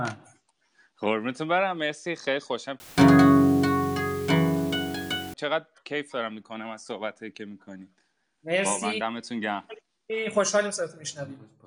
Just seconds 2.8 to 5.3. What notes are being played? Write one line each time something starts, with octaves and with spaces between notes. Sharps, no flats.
F#2 C#3 E3 F#4
G#4
F#4
F#4
G#4
F#2 E3 F#5
F#5
G#5
F#5